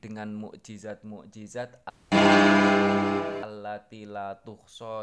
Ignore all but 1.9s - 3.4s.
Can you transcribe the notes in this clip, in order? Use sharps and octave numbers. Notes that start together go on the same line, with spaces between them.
G2 C3 E3